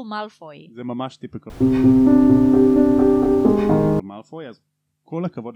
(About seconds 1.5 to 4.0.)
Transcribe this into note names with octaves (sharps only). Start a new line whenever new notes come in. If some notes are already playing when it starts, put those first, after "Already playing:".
C3
C3
D4
C3
G4
D4
G4
G4
G#3
D#3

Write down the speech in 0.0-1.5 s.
מאלפוי. זה ממש טיפיקל